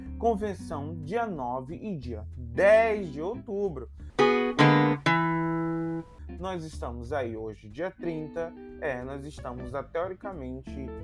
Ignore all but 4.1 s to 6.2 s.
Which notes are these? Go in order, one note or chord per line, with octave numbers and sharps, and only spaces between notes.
B3 F#4 G#4
D3 G#3 A#3 B3
E3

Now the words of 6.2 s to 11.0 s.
Nós estamos aí hoje, dia 30, é, nós estamos a teoricamente